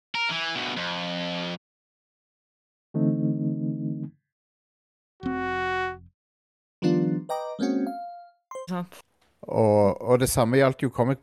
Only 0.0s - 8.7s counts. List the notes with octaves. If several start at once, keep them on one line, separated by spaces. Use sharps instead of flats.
A#4
E3
D2 B2
F2
D3 E3 A3 C4 D#4
F1 C4 F#4
D#3 F3 G3 B3 D4 F4
B4 D#5 G5 A#5 D6
G#3 A#3 C4 C#4 F#4
F5
C5 C6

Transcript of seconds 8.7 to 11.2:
sant. Og, og det samme gjaldt jo comic